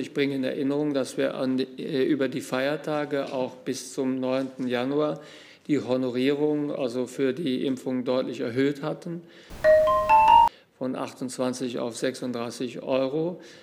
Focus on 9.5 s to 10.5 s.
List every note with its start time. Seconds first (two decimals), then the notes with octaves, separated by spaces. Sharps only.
9.64 D#5
9.87 C6
10.09 A5
10.28 A#5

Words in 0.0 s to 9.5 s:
Ich bringe in Erinnerung, dass wir an, äh, über die Feiertage auch bis zum 9. Januar die Honorierung also für die Impfung deutlich erhöht hatten,